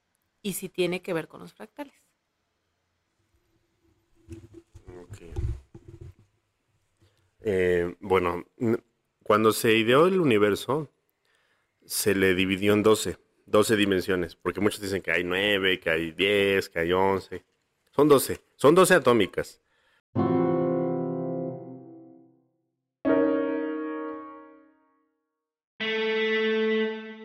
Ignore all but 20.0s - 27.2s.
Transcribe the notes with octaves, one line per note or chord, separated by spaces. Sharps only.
C3 E3 F3 F4 F#4
C#4 D#4 A#4
A3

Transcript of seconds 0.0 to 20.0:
y si tiene que ver con los fractales. Eh, bueno, cuando se ideó el universo, se le dividió en 12, 12 dimensiones, porque muchos dicen que hay 9, que hay 10, que hay 11. Son 12, son 12 atómicas